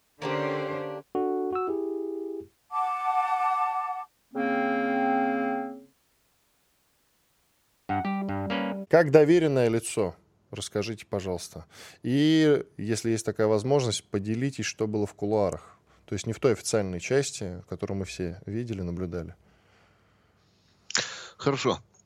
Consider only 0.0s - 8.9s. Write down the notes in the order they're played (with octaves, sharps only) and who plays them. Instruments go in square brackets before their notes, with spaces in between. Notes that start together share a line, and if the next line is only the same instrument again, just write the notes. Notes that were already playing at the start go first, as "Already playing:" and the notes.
[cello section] D3 C#4 C5 [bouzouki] A#3 D4 G4
[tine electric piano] D4 F#4 A4
F#4 E6
E4 G4 G#4
[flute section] F#5 A5 D6
[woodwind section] C#3 A#3 C4
[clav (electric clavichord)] G2 [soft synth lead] F#5
[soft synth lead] G3 [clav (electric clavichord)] G4
[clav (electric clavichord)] G2
A#3 C#4 B4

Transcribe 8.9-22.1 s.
Как доверенное лицо, расскажите, пожалуйста. И, если есть такая возможность, поделитесь, что было в кулуарах. То есть не в той официальной части, которую мы все видели, наблюдали. Хорошо.